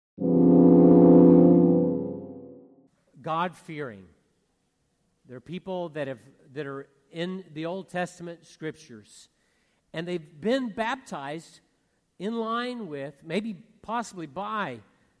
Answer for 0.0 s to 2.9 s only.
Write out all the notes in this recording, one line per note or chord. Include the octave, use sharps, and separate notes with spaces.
G2 C#3 F3 B3 C4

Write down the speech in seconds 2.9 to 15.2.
God fearing. They're people that, have, that are in the Old Testament scriptures, and they've been baptized in line with, maybe possibly by